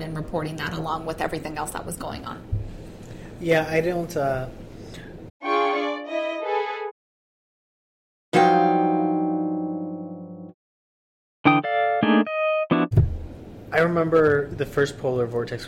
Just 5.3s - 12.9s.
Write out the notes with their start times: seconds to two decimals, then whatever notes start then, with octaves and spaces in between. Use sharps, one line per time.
5.43 D4 F4 G#4 G5 C#6
5.77 D5
6.08 E4 D#5
6.42 G#4 A4 B4
8.33 G2 F3 F#3 D#4 F5 G5
11.45 D3 E3 D4 G5 D#6
11.64 A4 D5 F5
12.03 A3 A#3 D4 D#4 G#4
12.27 D#5
12.71 F3 B3 D4 E4 F#4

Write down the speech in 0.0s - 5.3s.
in reporting that, along with everything else that was going on. Yeah, I don't. Uh,